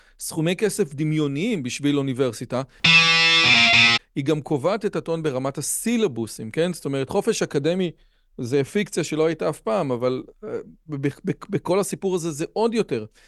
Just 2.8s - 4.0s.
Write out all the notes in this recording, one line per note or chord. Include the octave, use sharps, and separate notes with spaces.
E3
B2
A#2
A#2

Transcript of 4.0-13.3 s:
היא גם קובעת את הטון ברמת הסילבוסים, כן? זאת אומרת, חופש אקדמי זה פיקציה שלא הייתה אף פעם, אבל uh, בכל הסיפור הזה זה עוד יותר.